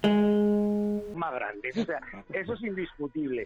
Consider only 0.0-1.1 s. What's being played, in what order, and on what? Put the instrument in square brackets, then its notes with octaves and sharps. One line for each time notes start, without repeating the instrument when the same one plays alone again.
[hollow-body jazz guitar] G#3